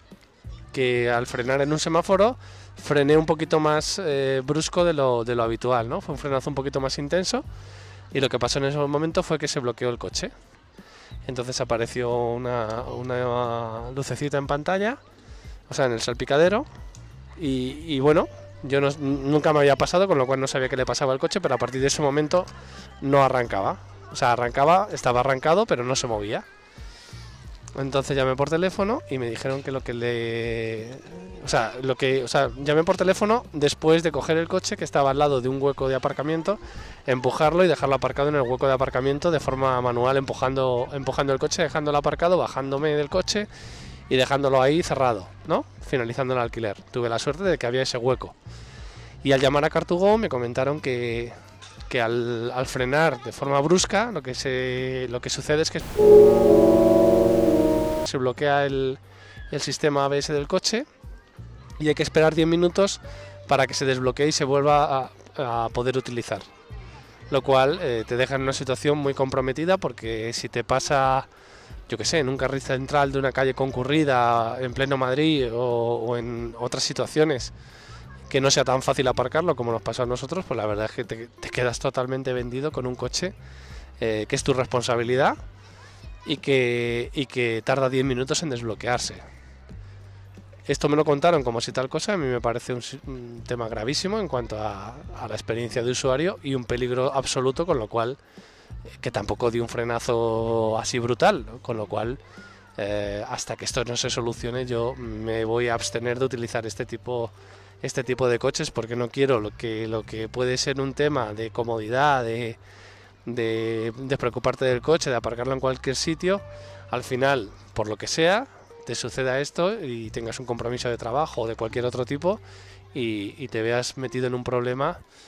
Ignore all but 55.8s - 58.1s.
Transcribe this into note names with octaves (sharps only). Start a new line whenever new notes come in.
A#2 F#3 G#4
E4
D#4